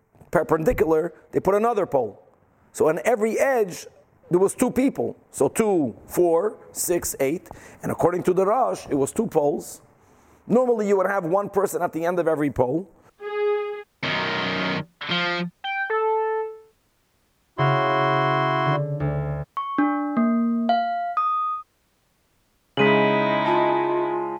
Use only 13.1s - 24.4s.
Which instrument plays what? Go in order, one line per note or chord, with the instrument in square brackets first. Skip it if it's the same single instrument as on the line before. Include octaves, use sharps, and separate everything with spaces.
[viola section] G#4
[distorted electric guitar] F#2 D#3
F3
[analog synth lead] G5
A4
[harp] C#3 F5 [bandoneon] E4 F#4 C6
[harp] D3
D2
[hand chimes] C#6
D4
A#3
F5
D#6
[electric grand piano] C#3 G#3 [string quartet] D#4 E4 [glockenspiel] B6 D#7 F#7
[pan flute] F4 [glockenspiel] G#5 A5